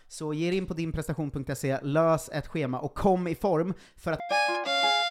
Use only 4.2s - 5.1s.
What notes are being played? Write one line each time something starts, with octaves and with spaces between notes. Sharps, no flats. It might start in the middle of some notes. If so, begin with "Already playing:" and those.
Already playing: F5
D5 G#5
F4
C#4 F5
G#4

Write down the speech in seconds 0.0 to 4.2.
Så ge er in på dinprestation.se, lös ett schema och kom i form, för att